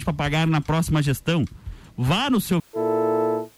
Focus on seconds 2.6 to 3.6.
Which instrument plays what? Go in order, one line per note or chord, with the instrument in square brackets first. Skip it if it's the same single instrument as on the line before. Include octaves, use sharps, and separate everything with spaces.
[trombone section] A#2 E4 A4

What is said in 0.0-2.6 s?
para pagar na próxima gestão, vá no seu